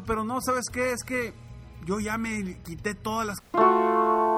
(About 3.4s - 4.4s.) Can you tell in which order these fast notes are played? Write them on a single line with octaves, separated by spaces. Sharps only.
F4 A3 F#4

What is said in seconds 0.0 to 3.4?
pero no, ¿sabes qué? Es que yo ya me quité todas las